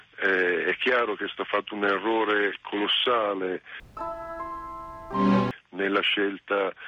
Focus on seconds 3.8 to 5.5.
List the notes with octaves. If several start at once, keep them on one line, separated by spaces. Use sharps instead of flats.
E4 A5 E6
C6
B2 G3 C#4 G4 A#5 C6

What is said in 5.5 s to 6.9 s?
nella scelta